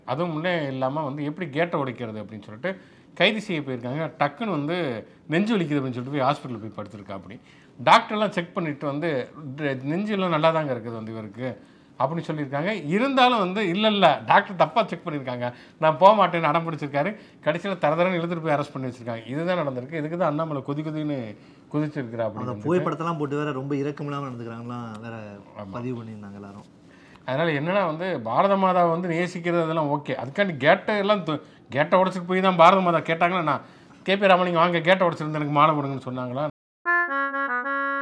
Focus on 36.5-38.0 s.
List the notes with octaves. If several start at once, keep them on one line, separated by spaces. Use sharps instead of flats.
F4
C#4
C#4
B3
C#4